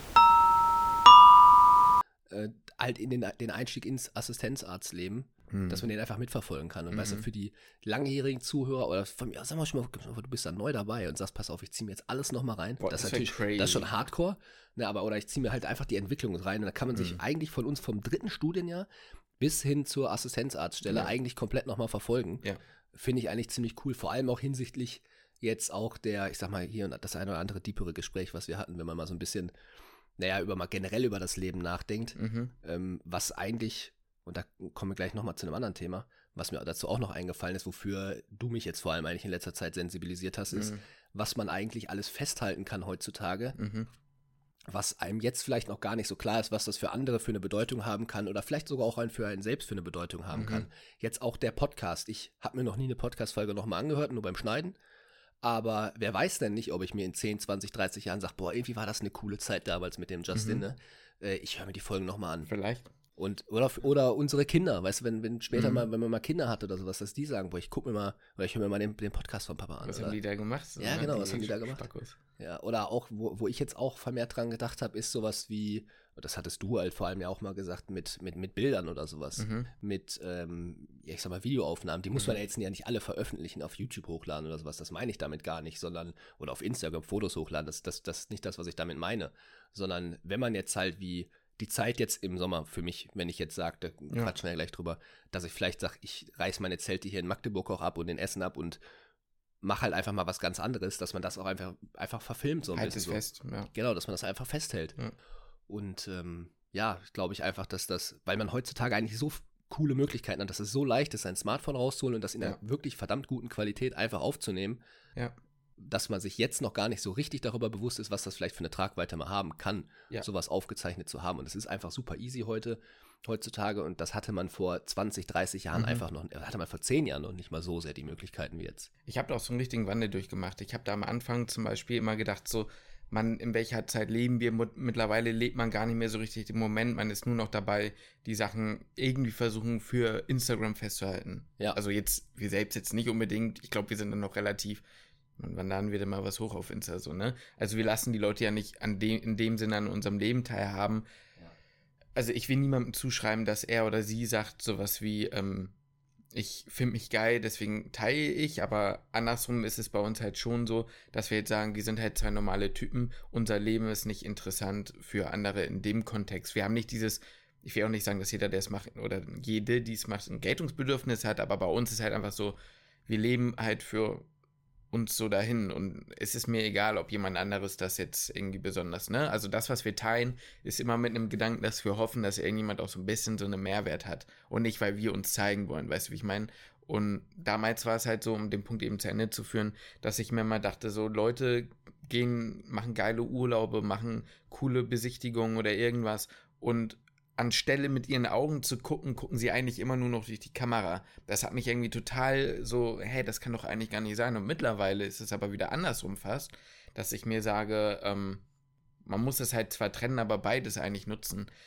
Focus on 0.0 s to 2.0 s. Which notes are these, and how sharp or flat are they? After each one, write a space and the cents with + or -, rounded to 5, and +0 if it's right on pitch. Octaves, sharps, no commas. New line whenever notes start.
A#5 +0 E6 +0
B5 +0 D6 +25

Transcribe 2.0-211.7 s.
äh, halt in den, den Einstieg ins Assistenzarztleben, Hm. dass man den einfach mitverfolgen kann. Und weißt du, Mhm. für die langjährigen Zuhörer oder von mir, sag mal schon mal, du bist da neu dabei und sagst, pass auf, ich ziehe mir jetzt alles nochmal rein. Boah, das das ist natürlich, crazy. das ist schon hardcore, ne, aber oder ich ziehe mir halt einfach die Entwicklung rein und da kann man sich Mhm. eigentlich von uns vom dritten Studienjahr bis hin zur Assistenzarztstelle Ja. eigentlich komplett nochmal verfolgen. Ja. Finde ich eigentlich ziemlich cool, vor allem auch hinsichtlich jetzt auch der, ich sag mal, hier und das eine oder andere deepere Gespräch, was wir hatten, wenn man mal so ein bisschen, naja, über mal generell über das Leben nachdenkt, Mhm. ähm, was eigentlich, und da kommen wir gleich nochmal zu einem anderen Thema, was mir dazu auch noch eingefallen ist, wofür du mich jetzt vor allem eigentlich in letzter Zeit sensibilisiert hast, ist, Mhm. was man eigentlich alles festhalten kann heutzutage, Mhm. was einem jetzt vielleicht noch gar nicht so klar ist, was das für andere für eine Bedeutung haben kann oder vielleicht sogar auch ein für einen selbst für eine Bedeutung haben Mhm. kann. Jetzt auch der Podcast. Ich habe mir noch nie eine Podcast-Folge nochmal angehört, nur beim Schneiden. Aber wer weiß denn nicht, ob ich mir in 10, 20, 30 Jahren sage, boah, irgendwie war das eine coole Zeit damals mit dem Justin, Mhm. ne? äh, ich höre mir die Folgen nochmal an. Vielleicht. Und, oder, oder unsere Kinder, weißt du, wenn, wenn später Mhm. mal, wenn man mal Kinder hat oder sowas, dass die sagen, boah, ich guck mir mal, oder ich höre mir mal den, den Podcast von Papa an. Was oder, haben die da gemacht? So, Ja, genau, was haben die da gemacht? Spackos. ja, oder auch, wo, wo ich jetzt auch vermehrt dran gedacht habe, ist sowas wie, das hattest du halt vor allem ja auch mal gesagt, mit, mit, mit Bildern oder sowas. Mhm. Mit, ähm, ja, ich sag mal, Videoaufnahmen. Die muss man ja jetzt ja nicht alle veröffentlichen, auf YouTube hochladen oder sowas. Das meine ich damit gar nicht, sondern, oder auf Instagram Fotos hochladen. Das, das, das ist nicht das, was ich damit meine. Sondern, wenn man jetzt halt wie, die Zeit jetzt im Sommer für mich, wenn ich jetzt sage, da Ja. quatschen wir ja gleich drüber, dass ich vielleicht sage, ich reiß meine Zelte hier in Magdeburg auch ab und in Essen ab und mach halt einfach mal was ganz anderes, dass man das auch einfach, einfach verfilmt so ein Halt bisschen es so. fest, ja. Genau, dass man das einfach festhält. Ja. Und ähm, ja, glaube ich einfach, dass das, weil man heutzutage eigentlich so coole Möglichkeiten hat, dass es so leicht ist, sein Smartphone rauszuholen und das in einer wirklich verdammt guten Qualität einfach aufzunehmen, Ja. Dass man sich jetzt noch gar nicht so richtig darüber bewusst ist, was das vielleicht für eine Tragweite mal haben kann, Ja. sowas aufgezeichnet zu haben. Und es ist einfach super easy heute, heutzutage. Und das hatte man vor 20, 30 Jahren Mhm. einfach noch, äh, hatte man vor 10 Jahren noch nicht mal so sehr die Möglichkeiten wie jetzt. Ich habe da auch so einen richtigen Wandel durchgemacht. Ich habe da am Anfang zum Beispiel immer gedacht, so, man, in welcher Zeit leben wir? Mittlerweile lebt man gar nicht mehr so richtig den Moment. Man ist nur noch dabei, die Sachen irgendwie versuchen für Instagram festzuhalten. Ja. Also jetzt, wir selbst jetzt nicht unbedingt. Ich glaube, wir sind dann noch relativ, man, wann laden wir denn mal was hoch auf Insta so, ne? Also wir lassen die Leute ja nicht an dem, in dem Sinne an unserem Leben teilhaben. Also ich will niemandem zuschreiben, dass er oder sie sagt sowas wie, ähm, ich finde mich geil, deswegen teile ich, aber andersrum ist es bei uns halt schon so, dass wir jetzt sagen, wir sind halt zwei normale Typen, unser Leben ist nicht interessant für andere in dem Kontext. Wir haben nicht dieses, ich will auch nicht sagen, dass jeder, der es macht, oder jede, die es macht, ein Geltungsbedürfnis hat, aber bei uns ist halt einfach so, wir leben halt für uns so dahin und es ist mir egal, ob jemand anderes das jetzt irgendwie besonders, ne? Also das, was wir teilen, ist immer mit einem Gedanken, dass wir hoffen, dass irgendjemand auch so ein bisschen so einen Mehrwert hat und nicht, weil wir uns zeigen wollen, weißt du, wie ich meine? Und damals war es halt so, um den Punkt eben zu Ende zu führen, dass ich mir mal dachte, so Leute gehen, machen geile Urlaube, machen coole Besichtigungen oder irgendwas und anstelle mit ihren Augen zu gucken, gucken sie eigentlich immer nur noch durch die Kamera. Das hat mich irgendwie total so, hey, das kann doch eigentlich gar nicht sein. Und mittlerweile ist es aber wieder andersrum fast, dass ich mir sage, ähm, man muss es halt zwar trennen, aber beides eigentlich nutzen,